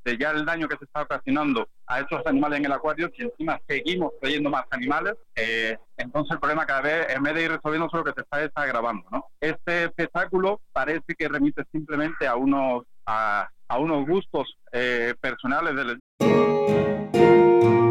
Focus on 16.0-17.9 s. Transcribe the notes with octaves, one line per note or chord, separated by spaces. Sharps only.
D#2 D#3 A#3 G#4 C#5
D#2 D#3 G#3
D#2 D#3 G#3 F4 A#4
A#2 A#3